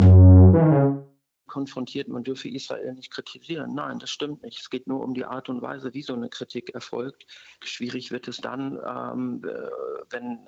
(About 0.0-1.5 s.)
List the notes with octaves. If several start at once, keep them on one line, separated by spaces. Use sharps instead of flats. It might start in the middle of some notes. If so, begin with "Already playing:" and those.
Already playing: F#2
E3
D#3
C#3